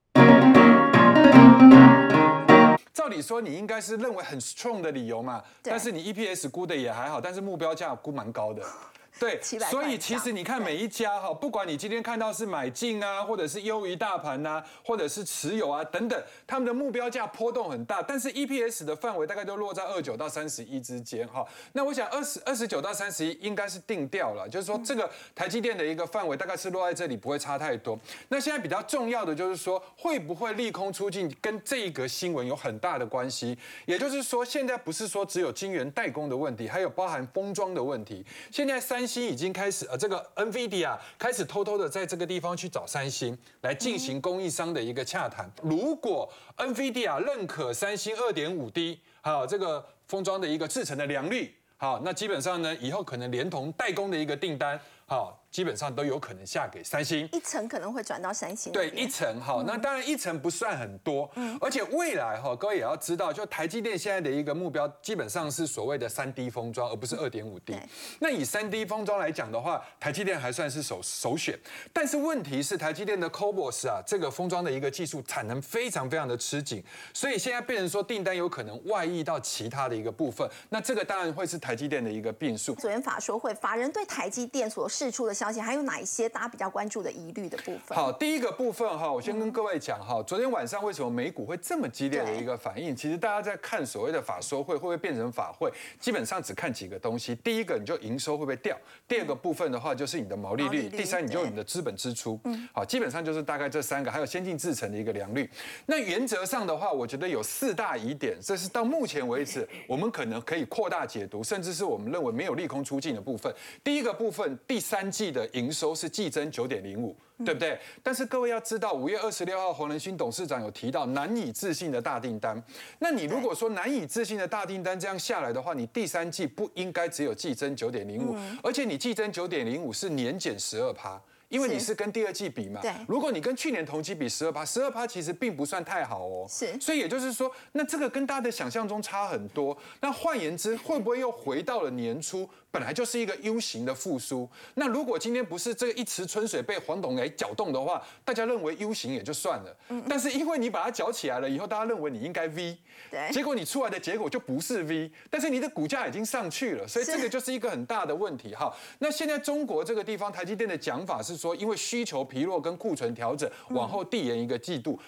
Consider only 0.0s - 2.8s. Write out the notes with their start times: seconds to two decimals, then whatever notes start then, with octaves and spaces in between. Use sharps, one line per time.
0.15 C#3 F#3 A#3 D#4
0.28 C#4
0.41 C4
0.54 D#3 F#3 A#3 C#4
0.93 A#2 F3 G#3
1.15 D#4
1.24 C#4
1.32 C3 F3 A#3 C4
1.60 C4
1.71 C3 D#3 F#3 A#3 C#4
2.10 D#3 G#3
2.48 D#3 F#3 A#3 D#4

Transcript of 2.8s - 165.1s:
照理说你应该是认为很 strong 的理由嘛。但是你 EPS 估的也还好，但是目标价估蛮高的。对，所以其实你看每一家哈，不管你今天看到是买进啊，或者是优于大盘呐，或者是持有啊等等，他们的目标价波动很大，但是 EPS 的范围大概都落在二九到三十一之间哈。那我想二十二十九到三十一应该是定调了，就是说这个台积电的一个范围大概是落在这里，不会差太多。那现在比较重要的就是说，会不会利空出尽，跟这一个新闻有很大的关系。也就是说，现在不是说只有晶圆代工的问题，还有包含封装的问题。现在三。星已经开始，呃，这个 NVIDIA 开始偷偷的在这个地方去找三星来进行供应商的一个洽谈。如果 NVIDIA 认可三星二点五 D 还有这个封装的一个制成的良率，好，那基本上呢，以后可能连同代工的一个订单，好。基本上都有可能下给三星，一层可能会转到三星。对，一层哈，那当然一层不算很多，嗯，而且未来哈，各位也要知道，就台积电现在的一个目标，基本上是所谓的三 D 封装，而不是二点五 D。那以三 D 封装来讲的话，台积电还算是首首选。但是问题是，台积电的 CoBOS 啊，这个封装的一个技术产能非常非常的吃紧，所以现在变成说订单有可能外溢到其他的一个部分。那这个当然会是台积电的一个变数。昨天法说会，法人对台积电所释出的消息，还有哪一些大家比较关注的疑虑的部分？好，第一个部分哈，我先跟各位讲哈，昨天晚上为什么美股会这么激烈的一个反应？其实大家在看所谓的法说会会不会变成法会，基本上只看几个东西。第一个，你就营收会不会掉；第二个部分的话，就是你的毛利率；第三，你就你的资本支出。嗯，好，基本上就是大概这三个，还有先进制成的一个良率。那原则上的话，我觉得有四大疑点，这是到目前为止我们可能可以扩大解读，甚至是我们认为没有利空出尽的部分。第一个部分，第三季的营收是。季增九点零五，对不对？但是各位要知道，五月二十六号，黄仁勋董事长有提到难以置信的大订单。那你如果说难以置信的大订单这样下来的话，你第三季不应该只有季增九点零五，而且你季增九点零五是年减十二趴。因为你是跟第二季比嘛，对。如果你跟去年同期比十二趴，十二趴其实并不算太好哦。是。所以也就是说，那这个跟大家的想象中差很多。那换言之，会不会又回到了年初，本来就是一个 U 型的复苏？那如果今天不是这个一池春水被黄董给搅动的话，大家认为 U 型也就算了。嗯。但是因为你把它搅起来了以后，大家认为你应该 V。对。结果你出来的结果就不是 V，但是你的股价已经上去了，所以这个就是一个很大的问题哈。那现在中国这个地方，台积电的讲法是说，因为需求疲弱跟库存调整，往后递延一个季度。